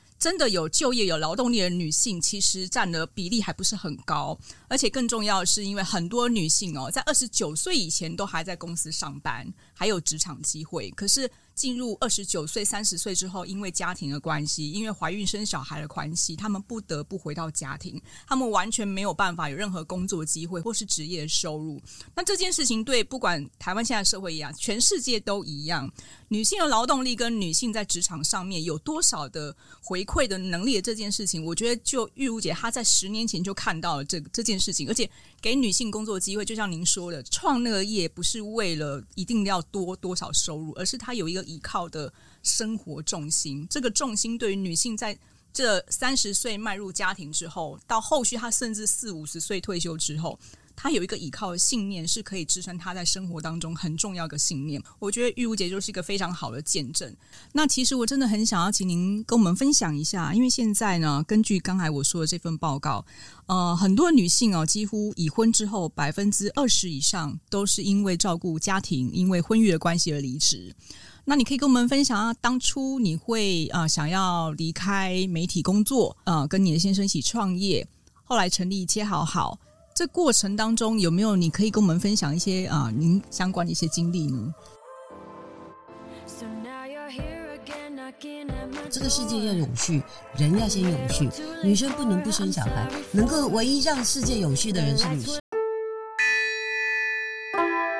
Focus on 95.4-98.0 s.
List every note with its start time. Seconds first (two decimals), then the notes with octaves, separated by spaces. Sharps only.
95.52 A4
96.19 A6 B6 D#7
97.54 E4 G4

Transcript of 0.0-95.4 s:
真的有就业、有劳动力的女性，其实占的比例还不是很高，而且更重要的是，因为很多女性哦，在二十九岁以前都还在公司上班，还有职场机会，可是。进入二十九岁、三十岁之后，因为家庭的关系，因为怀孕生小孩的关系，他们不得不回到家庭，他们完全没有办法有任何工作机会或是职业收入。那这件事情对不管台湾现在社会一样，全世界都一样。女性的劳动力跟女性在职场上面有多少的回馈的能力这件事情，我觉得就玉如姐她在十年前就看到了这这件事情，而且给女性工作机会，就像您说的，创那个业不是为了一定要多多少收入，而是她有一个。依靠的生活重心，这个重心对于女性在这三十岁迈入家庭之后，到后续她甚至四五十岁退休之后，她有一个依靠的信念，是可以支撑她在生活当中很重要的信念。我觉得玉如姐就是一个非常好的见证。那其实我真的很想要请您跟我们分享一下，因为现在呢，根据刚才我说的这份报告，呃，很多女性哦，几乎已婚之后百分之二十以上都是因为照顾家庭，因为婚育的关系而离职。那你可以跟我们分享啊，当初你会啊、呃、想要离开媒体工作、呃，跟你的先生一起创业，后来成立切好好，这过程当中有没有你可以跟我们分享一些啊、呃、您相关的一些经历呢？这个世界要永续，人要先永续，女生不能不生小孩。能够唯一让世界永续的人是女生。